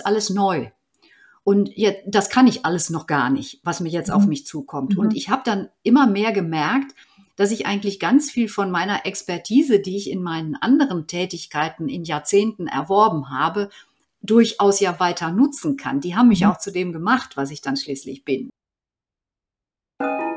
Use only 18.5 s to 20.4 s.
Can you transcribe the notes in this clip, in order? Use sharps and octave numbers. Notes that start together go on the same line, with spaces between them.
C#4 B4 D#5 G5 G#5 D#6 F#6
E4 F4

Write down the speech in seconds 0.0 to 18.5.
alles neu. Und jetzt, das kann ich alles noch gar nicht, was mir jetzt mhm. auf mich zukommt. Mhm. Und ich habe dann immer mehr gemerkt, dass ich eigentlich ganz viel von meiner Expertise, die ich in meinen anderen Tätigkeiten in Jahrzehnten erworben habe, durchaus ja weiter nutzen kann. Die haben mich mhm. auch zu dem gemacht, was ich dann schließlich bin.